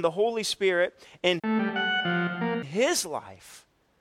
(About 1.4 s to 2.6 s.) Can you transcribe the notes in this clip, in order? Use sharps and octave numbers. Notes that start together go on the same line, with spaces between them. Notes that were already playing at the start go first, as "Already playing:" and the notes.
A3
G3
F#5
F3
A#3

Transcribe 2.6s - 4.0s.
his life,